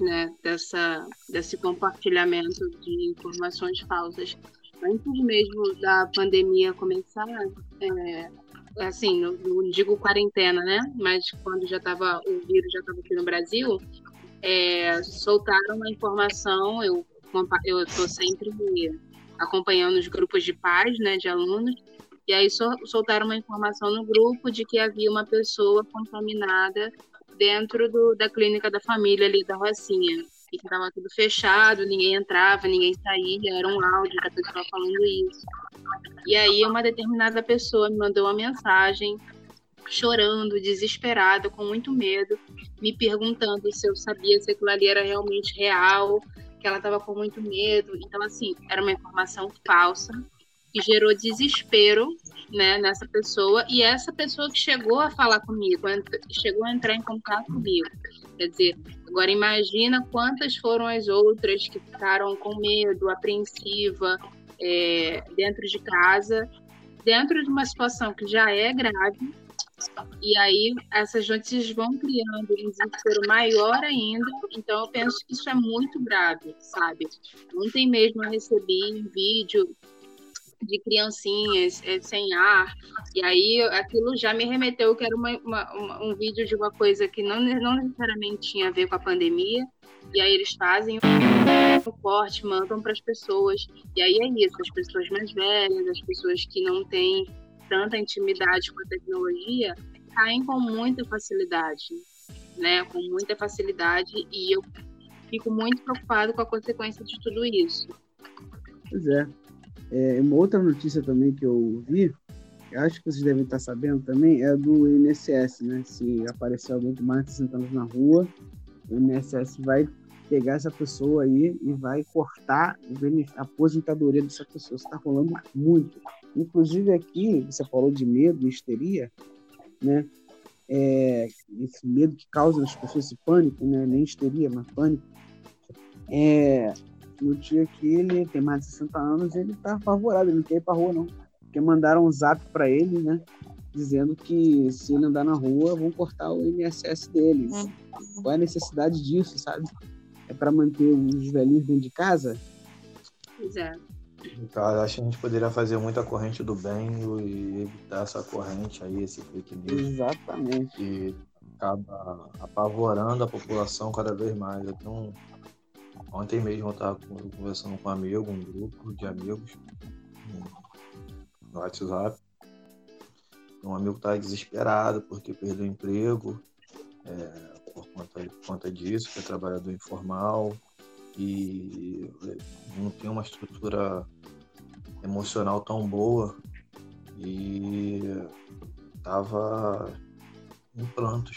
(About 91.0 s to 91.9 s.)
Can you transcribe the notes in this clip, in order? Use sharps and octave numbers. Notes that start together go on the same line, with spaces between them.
G2 D3
G#2 B2
C#4 F4